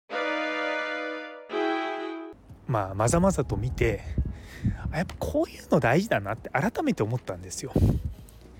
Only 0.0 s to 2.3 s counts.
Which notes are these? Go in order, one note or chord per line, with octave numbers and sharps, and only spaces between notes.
D#4 B4 D5 F5
E4 F#4 G#4 G5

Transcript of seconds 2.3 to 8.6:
まあまざまざと見てやっぱこういうの大事だなって改めて思ったんですよ。